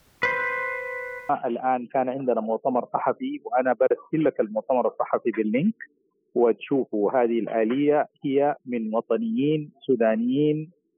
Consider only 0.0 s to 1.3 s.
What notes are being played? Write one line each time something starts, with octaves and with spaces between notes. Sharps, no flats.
B4 C5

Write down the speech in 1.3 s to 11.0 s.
الآن كان عندنا مؤتمر صحفي وأنا برسل لك المؤتمر الصحفي بال link وتشوفوا هذه الآلية هي من وطنيين سودانيين